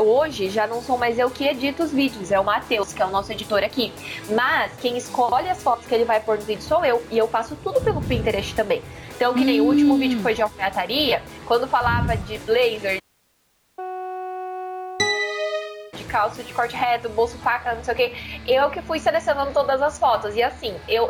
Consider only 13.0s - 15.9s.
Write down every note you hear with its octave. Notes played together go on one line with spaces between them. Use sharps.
F#4
G#4 D#5 B6